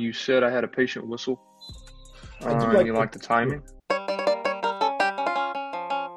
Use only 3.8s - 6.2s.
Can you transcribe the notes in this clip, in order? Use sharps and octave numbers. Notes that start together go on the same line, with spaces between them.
G3 C#5
G3 D5
C#5
A#3 D5
G3 C#5
G3 A#4
C#4 A4
G3 G4
C#4
F4
C#4
C#4
F3
C#4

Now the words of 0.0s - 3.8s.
You said I had a patient whistle. I do Uh, like you the- like the timing.